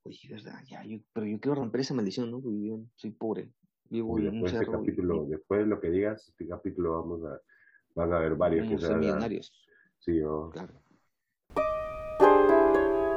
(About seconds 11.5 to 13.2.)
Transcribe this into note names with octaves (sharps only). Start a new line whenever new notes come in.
D#5 D6
D4 G4 G#4 C5
E4
C#5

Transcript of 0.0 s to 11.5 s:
oye, verdad, ya, yo, pero yo quiero romper esa maldición, ¿no? Porque yo soy pobre, vivo después de este cerro y- capítulo, después de lo que digas, este capítulo vamos a, van a haber y varios que vamos se a ser van a, millonarios. sí, yo, Claro.